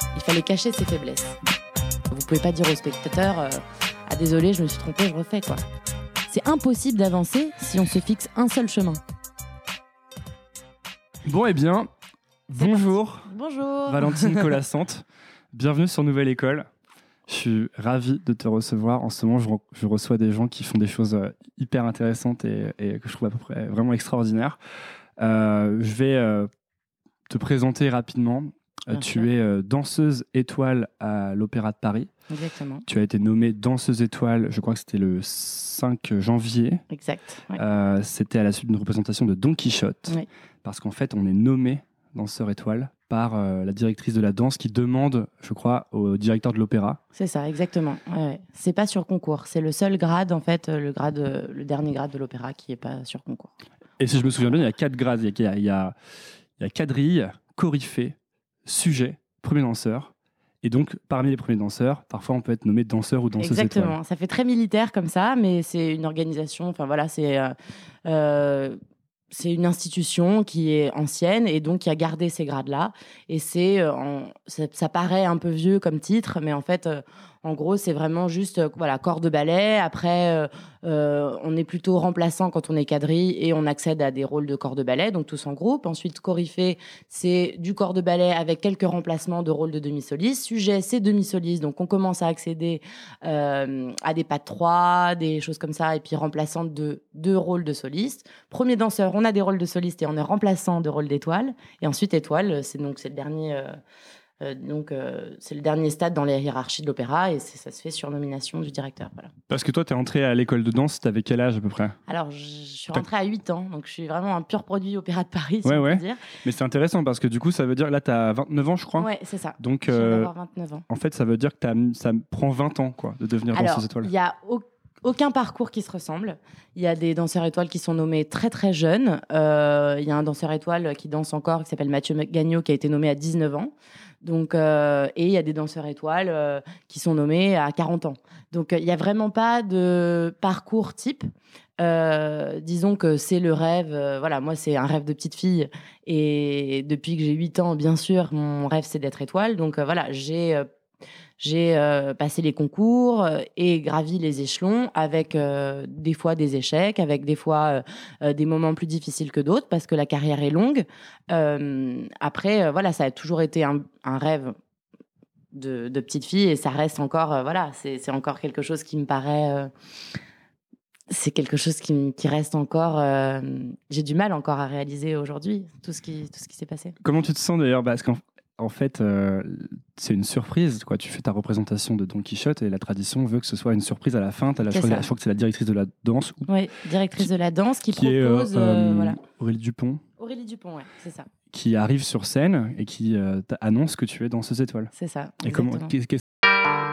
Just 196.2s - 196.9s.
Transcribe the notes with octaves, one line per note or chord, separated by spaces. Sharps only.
G3 A#4
D3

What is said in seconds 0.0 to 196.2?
fallait cacher ses faiblesses. Vous pouvez pas dire aux spectateurs euh, Ah, désolé, je me suis trompé, je refais quoi. C'est impossible d'avancer si on se fixe un seul chemin. Bon, eh bien, bonjour. Bonjour. Valentine Colassante. Bienvenue sur Nouvelle École. Je suis ravi de te recevoir. En ce moment, je, reçois des gens qui font des choses euh, hyper intéressantes et, que je trouve à peu près vraiment extraordinaires. Euh, je vais euh, te présenter rapidement. tu es danseuse étoile à l'Opéra de Paris. Exactement. Tu as été nommée danseuse étoile, je crois que c'était le 5 janvier. Exact. c'était à la suite d'une représentation de Don Quichotte. Oui parce qu'en fait, on est nommé danseur étoile par euh, la directrice de la danse qui demande, je crois, au directeur de l'opéra. C'est ça, exactement. Ouais, C'est pas sur concours. C'est le seul grade, en fait, le, grade, le dernier grade de l'opéra qui est pas sur concours. Et si je me souviens bien, il y a quatre grades. Il y a, il y a, il y a quadrille, coryphée, sujet, premier danseur. Et donc, parmi les premiers danseurs, parfois on peut être nommé danseur ou danseuse Exactement. Ça fait très militaire comme ça, mais c'est une organisation. Enfin voilà, c'est euh, euh, c'est une institution qui est ancienne et donc qui a gardé ces grades-là. Et c'est, euh, ça, paraît un peu vieux comme titre, mais en fait, euh, en gros, c'est vraiment juste euh, voilà corps de ballet. Après, euh, euh, on est plutôt remplaçant quand on est quadrille et on accède à des rôles de corps de ballet, donc tous en groupe. Ensuite, coryphée, c'est du corps de ballet avec quelques remplacements de rôles de demi-soliste. Sujet, c'est demi-soliste, donc on commence à accéder à des pas de trois, des choses comme ça, et puis remplaçant de deux rôles de soliste. Premier danseur, on a des rôles de soliste et on est remplaçant de rôles d'étoile. Et ensuite, étoile, c'est donc le dernier donc, euh, c'est le dernier stade dans les hiérarchies de l'opéra et ça se fait sur nomination du directeur. Voilà. Parce que toi, tu es entré à l'école de danse, tu avais quel âge à peu près? Alors, je suis rentrée à 8 ans, donc je suis vraiment un pur produit opéra de Paris, si on peut dire. Mais c'est intéressant parce que du coup, ça veut dire, là, tu as 29 ans, je crois. Ouais, c'est ça. Donc, euh, 29 ans. en fait, ça veut dire que ça prend 20 ans quoi, de devenir danseuse étoile. Il y a aucun parcours qui se ressemble. Il y a des danseurs étoiles qui sont nommés très très jeunes. Euh, il y a un danseur étoile qui danse encore, qui s'appelle Mathieu Gagnon, qui a été nommé à 19 ans. Donc, euh, et il y a des danseurs étoiles euh, qui sont nommés à 40 ans. Donc, il n'y a vraiment pas de parcours type. disons que c'est le rêve. voilà, moi, c'est un rêve de petite fille. Et depuis que j'ai 8 ans, bien sûr, mon rêve, c'est d'être étoile. Donc, voilà, j'ai j'ai euh, passé les concours euh, et gravi les échelons avec euh, des fois des échecs, avec des fois des moments plus difficiles que d'autres parce que la carrière est longue. après, voilà, ça a toujours été un, rêve de, petite fille et ça reste encore, voilà, c'est encore quelque chose qui me paraît c'est quelque chose qui, reste encore. j'ai du mal encore à réaliser aujourd'hui tout ce qui qui s'est passé. Comment tu te sens d'ailleurs? Parce qu'en en fait, euh, c'est une surprise. Quoi. Tu fais ta représentation de Don Quichotte et la tradition veut que ce soit une surprise à la fin. As la, je, crois, que c'est la directrice de la danse. Oui, directrice de la danse qui, qui propose. Est, euh, euh, voilà. Aurélie Dupont. Aurélie Dupont, ouais, c'est ça. Qui arrive sur scène et qui annonce que tu es danseuse étoile. C'est ça. Et comment,